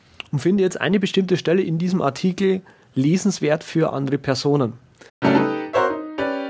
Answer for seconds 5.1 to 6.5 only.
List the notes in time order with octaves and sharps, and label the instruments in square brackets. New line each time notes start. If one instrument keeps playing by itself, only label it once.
[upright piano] C#3 F#3 G3 A3 C#4 D4
D#4 G4 A4 B4
C4 F#4 A#4 C5 C#5 E5
D#4
C#4 G4 B4 D5